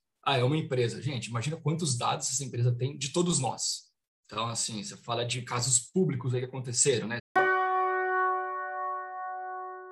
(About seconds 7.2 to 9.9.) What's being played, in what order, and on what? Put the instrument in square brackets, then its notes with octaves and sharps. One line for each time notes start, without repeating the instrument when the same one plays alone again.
[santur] F#4 D5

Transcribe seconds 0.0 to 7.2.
Ah, é uma empresa. Gente, imagina quantos dados essa empresa tem de todos nós. Então, assim, você fala de casos públicos aí que aconteceram, né?